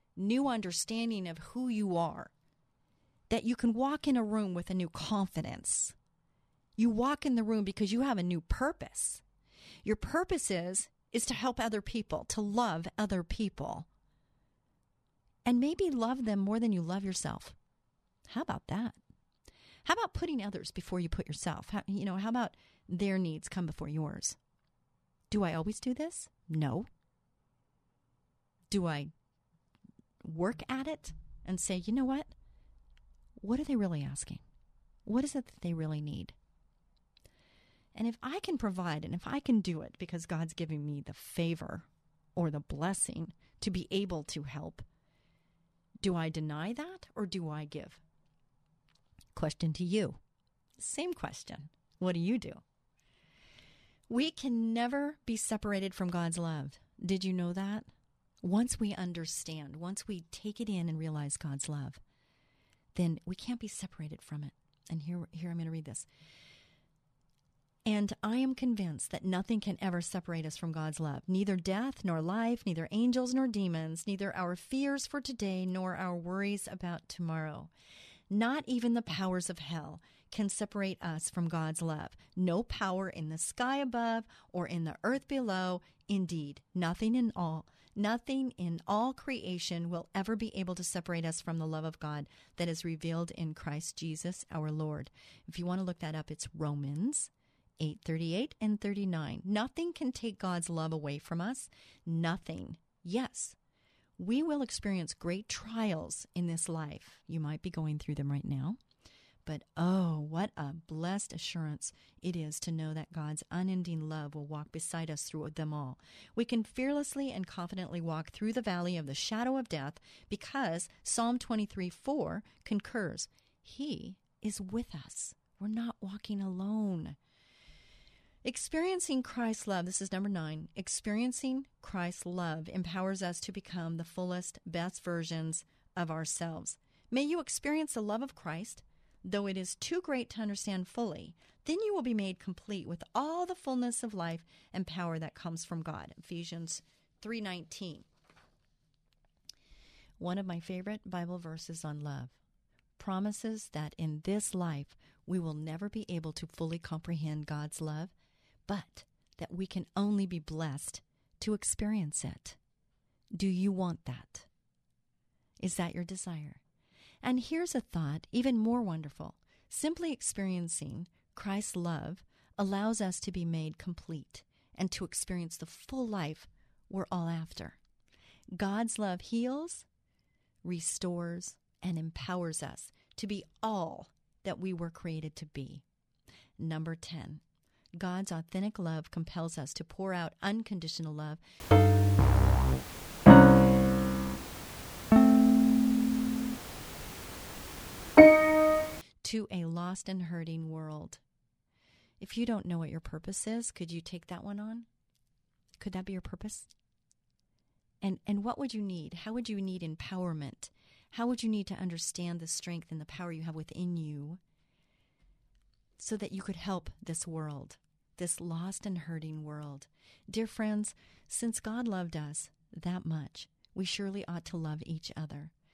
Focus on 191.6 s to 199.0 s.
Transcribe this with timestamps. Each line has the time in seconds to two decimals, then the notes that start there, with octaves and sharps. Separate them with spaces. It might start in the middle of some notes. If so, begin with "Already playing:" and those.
191.71 G2 D#4 A4 F5
192.19 C2
193.26 C2 C#4 A#5 F#6
195.12 A3 C4
198.17 D#4 D#5 C#7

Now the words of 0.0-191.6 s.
new understanding of who you are, that you can walk in a room with a new confidence. You walk in the room because you have a new purpose. Your purpose is is to help other people, to love other people. And maybe love them more than you love yourself. How about that? How about putting others before you put yourself? How, you know, how about their needs come before yours? Do I always do this? No. Do I work at it and say, you know what? What are they really asking? What is it that they really need? And if I can provide and if I can do it because God's giving me the favor or the blessing to be able to help, do I deny that or do I give? Question to you. Same question. What do you do? We can never be separated from God's love. Did you know that? Once we understand, once we take it in and realize God's love, then we can't be separated from it. And here, here I'm going to read this. And I am convinced that nothing can ever separate us from God's love. Neither death, nor life, neither angels, nor demons, neither our fears for today, nor our worries about tomorrow. Not even the powers of hell can separate us from God's love. No power in the sky above or in the earth below. Indeed, nothing in all, nothing in all creation will ever be able to separate us from the love of God that is revealed in Christ Jesus our Lord. If you want to look that up, it's Romans 838 and 39. Nothing can take God's love away from us. Nothing. Yes, we will experience great trials in this life. You might be going through them right now. But oh, what a blessed assurance it is to know that God's unending love will walk beside us through them all. We can fearlessly and confidently walk through the valley of the shadow of death because Psalm 23 4 concurs. He is with us. We're not walking alone. Experiencing Christ's love, this is number nine. Experiencing Christ's love empowers us to become the fullest, best versions of ourselves. May you experience the love of Christ, though it is too great to understand fully. Then you will be made complete with all the fullness of life and power that comes from God. Ephesians 3:19. One of my favorite Bible verses on love promises that in this life we will never be able to fully comprehend God's love but that we can only be blessed to experience it. Do you want that? Is that your desire? And here's a thought even more wonderful. Simply experiencing Christ's love allows us to be made complete and to experience the full life we're all after. God's love heals, restores, and empowers us to be all that we were created to be. Number 10, God's authentic love compels us to pour out unconditional love